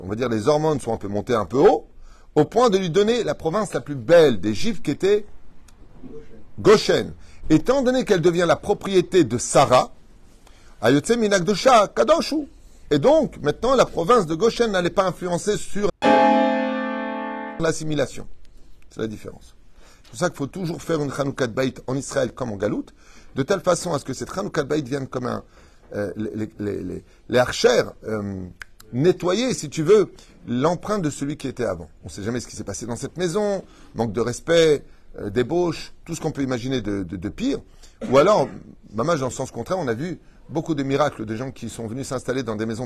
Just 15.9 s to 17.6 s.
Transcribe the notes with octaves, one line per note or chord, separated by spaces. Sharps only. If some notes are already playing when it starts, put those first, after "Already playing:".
A3 C4 D4 G#5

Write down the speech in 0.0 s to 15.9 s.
on va dire, les hormones sont un peu montées un peu haut, au point de lui donner la province la plus belle d'Égypte qui était Goshen. Étant donné qu'elle devient la propriété de Sarah, Ayotse Kadoshu. Et donc, maintenant, la province de Goshen n'allait pas influencer sur